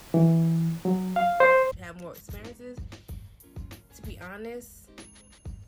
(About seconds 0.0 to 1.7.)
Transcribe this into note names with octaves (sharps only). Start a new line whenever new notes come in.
E3
F#3
F5
C5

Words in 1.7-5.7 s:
have more experiences. To be honest,